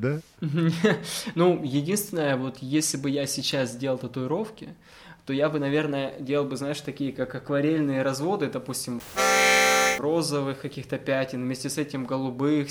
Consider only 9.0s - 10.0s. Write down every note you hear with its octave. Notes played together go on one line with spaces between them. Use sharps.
G3 A3 C4